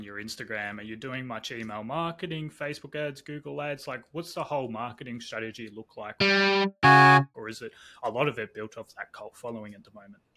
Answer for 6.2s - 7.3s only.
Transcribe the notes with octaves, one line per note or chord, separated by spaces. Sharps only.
G3
C#3 F#4 G#5